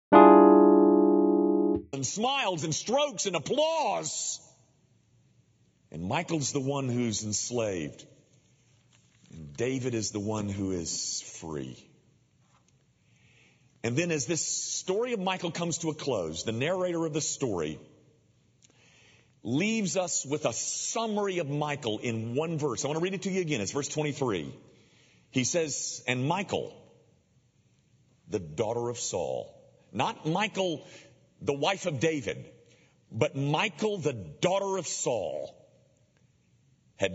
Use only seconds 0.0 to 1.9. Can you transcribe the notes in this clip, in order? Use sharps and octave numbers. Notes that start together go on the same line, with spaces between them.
G3 D4 E4 F4 G#4